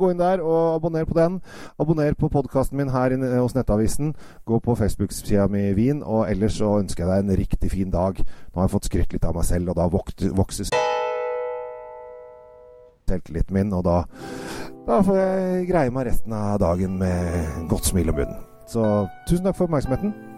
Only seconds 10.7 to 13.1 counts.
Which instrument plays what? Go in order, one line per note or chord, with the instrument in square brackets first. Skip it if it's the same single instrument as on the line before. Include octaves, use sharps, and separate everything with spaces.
[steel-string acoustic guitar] A4 B4 D#5 G#5 A5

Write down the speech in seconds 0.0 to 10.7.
gå inn der og abonner på den. Abonner på podkasten min her hos Nettavisen. Gå på Facebook-sida mi Wien. Og ellers så ønsker jeg deg en riktig fin dag. Nå har jeg fått skrytt litt av meg selv, og da vokser